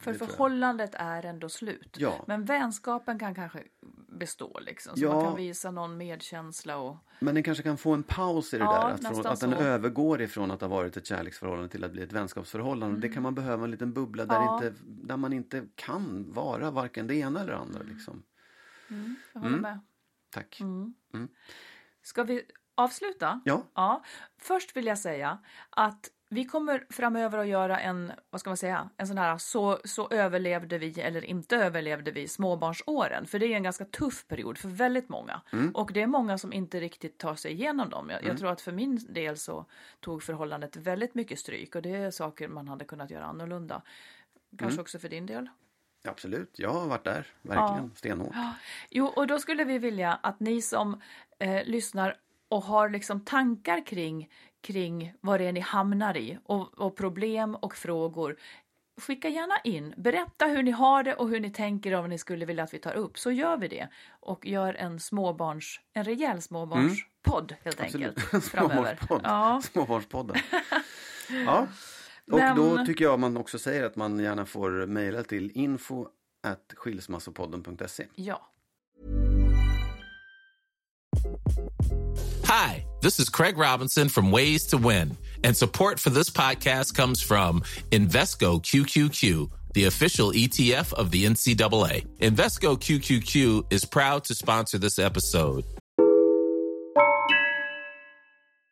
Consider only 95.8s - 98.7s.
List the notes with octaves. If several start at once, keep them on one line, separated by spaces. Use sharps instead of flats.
E4 G#4 B4
D5 A5 A#5 C6 E6 C#7
G#6 B6 E7 F#7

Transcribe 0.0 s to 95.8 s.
För förhållandet är ändå slut. Ja. Men vänskapen kan kanske bestå liksom. Så Ja. man kan visa någon medkänsla och... Men den kanske kan få en paus i det Ja, där. Att, från, att den så. övergår ifrån att ha varit ett kärleksförhållande till att bli ett vänskapsförhållande. Det kan man behöva en liten bubbla där, Mm. Inte, där man inte kan vara varken det ena eller det andra. Liksom. Jag håller med. Tack. Mm. Ska vi avsluta? Ja. ja. Först vill jag säga att vi kommer framöver att göra en, vad ska man säga, en sån här så, så överlevde vi eller inte överlevde vi småbarnsåren. För det är en ganska tuff period för väldigt många. Och det är många som inte riktigt tar sig igenom dem. Jag, jag tror att för min del så tog förhållandet väldigt mycket stryk och det är saker man hade kunnat göra annorlunda. Kanske också för din del? Absolut, jag har varit där. Verkligen. Stenhårt. Jo, och då skulle vi vilja att ni som eh, lyssnar och har liksom tankar kring, kring vad det är ni hamnar i och, och problem och frågor. Skicka gärna in, berätta hur ni har det och hur ni tänker vad ni skulle vilja att vi tar upp. Så gör vi det och gör en småbarns, en rejäl småbarnspodd helt enkelt. Framöver. Småbarnspodd. Ja. Småbarnspodden. ja. Och Men- då tycker jag man också säger att man gärna får mejla till info at skilsmassopodden.se. ja. Hi, this is Craig Robinson from Ways to Win, and support for this podcast comes from Invesco QQQ, the official ETF of the NCAA. Invesco QQQ is proud to sponsor this episode